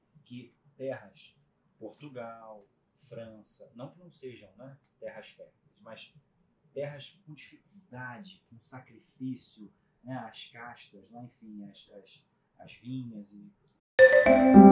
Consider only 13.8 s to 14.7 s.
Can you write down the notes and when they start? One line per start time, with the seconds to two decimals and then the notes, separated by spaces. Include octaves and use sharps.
13.99 C5
14.13 D5
14.26 C4 E5
14.54 G3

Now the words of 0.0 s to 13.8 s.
Que terras, Portugal, França, não que não sejam né, terras férteis, mas terras com dificuldade, com sacrifício, né, as castas, lá, enfim, as, as, as vinhas e